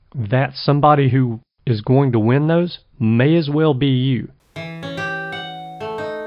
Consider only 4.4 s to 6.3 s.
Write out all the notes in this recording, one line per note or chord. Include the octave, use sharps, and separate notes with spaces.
E3
C#4
G4
F#5
A3
D#4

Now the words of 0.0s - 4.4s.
That somebody who is going to win those may as well be you.